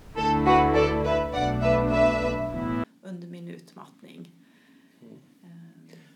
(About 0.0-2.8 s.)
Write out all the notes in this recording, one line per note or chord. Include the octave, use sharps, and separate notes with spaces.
D2 D3 A3 E4 A4
F#4 B4
A4 D5
B4 E5
B1 B2 A3 D4 D5 F#5
B4 E5
B4 E5
A2 E3 B3 E4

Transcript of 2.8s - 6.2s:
under min utmattning. Eh,